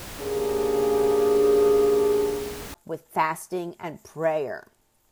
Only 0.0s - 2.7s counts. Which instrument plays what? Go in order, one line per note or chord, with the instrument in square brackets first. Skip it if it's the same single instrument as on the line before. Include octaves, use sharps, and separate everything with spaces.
[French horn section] C#3 A#3 D4 G4 G#4